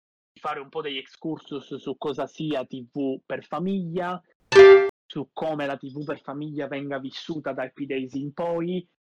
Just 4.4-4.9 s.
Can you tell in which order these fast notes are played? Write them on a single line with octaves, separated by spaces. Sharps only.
A5 G4 F5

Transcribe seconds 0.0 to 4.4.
di fare un po' degli excursus su cosa sia TV per famiglia,